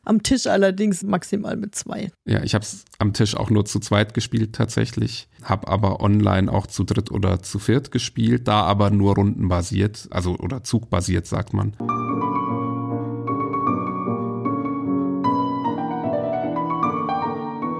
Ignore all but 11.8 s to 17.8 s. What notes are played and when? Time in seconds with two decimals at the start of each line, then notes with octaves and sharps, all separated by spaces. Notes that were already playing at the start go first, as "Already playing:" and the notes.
Already playing: A#2 G3 A#3 D4
11.89 D6
12.08 D3 F#3 A#3 C#4 C#6
12.21 B5
12.35 C#6
12.48 A#2 A#3 C#4
12.88 A#2 A#3 D4
13.27 D3 G3 C#4 C#6
13.40 C#6
13.53 C#6
13.66 B2 F#3 B3 D4 D6
13.87 C#6
14.06 A#2 G3 A#3
14.45 D3 A#3 C#4 C#6
14.65 C#6
14.85 C#3 F#3 C#4
15.24 B2 A#3 C#4 B5
15.64 E3 A#3 D4 A#5
15.78 G5
15.91 F#5
16.03 B2 A#3 D4 E5
16.13 D5
16.23 E5
16.33 F#5
16.43 E3 B3 D4 F#5
16.56 B5
16.70 C#6
16.82 D3 A#3 D4 D6
16.96 C#6
17.09 G5
17.22 D3 A#3 D4 A#5
17.61 E3 B3 D4 C#6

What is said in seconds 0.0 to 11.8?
Am Tisch allerdings maximal mit zwei. Ja, ich habe es am Tisch auch nur zu zweit gespielt tatsächlich. Habe aber online auch zu dritt oder zu viert gespielt, da aber nur rundenbasiert, also oder zugbasiert sagt man.